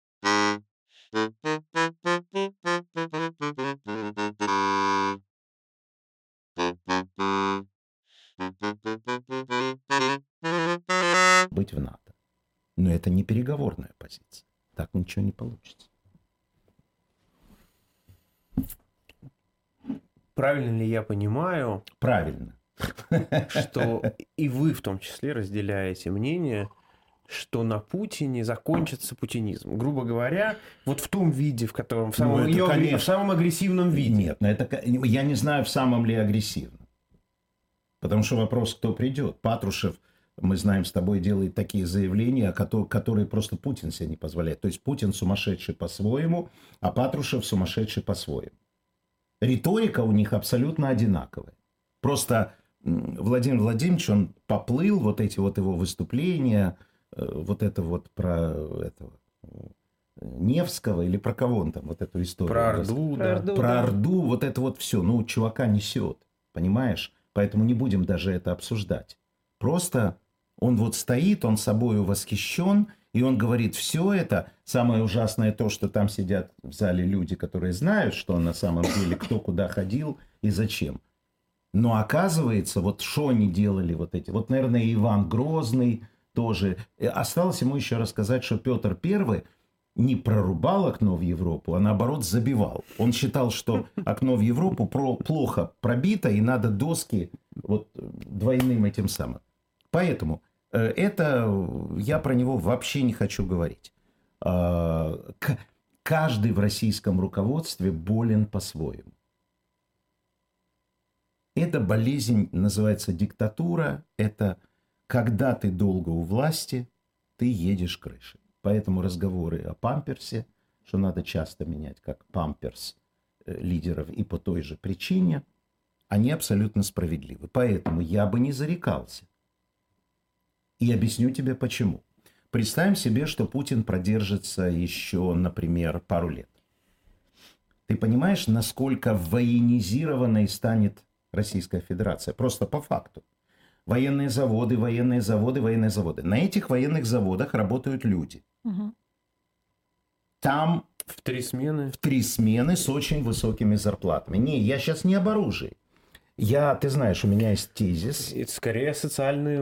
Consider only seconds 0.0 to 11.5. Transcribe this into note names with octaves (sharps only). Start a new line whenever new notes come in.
G#2
A2
D#3
E3
F3
G3
F3
E3
D#3
E3
D3
C3
C#3
G#2
A2
G#2
G#2
G#2
G2
F2
F#2
G2
F#2
G#2
A2
B2
C3
B2
C3
C#3
C3
C#3
E3
F3
E3
F3
F#3
F3
F#3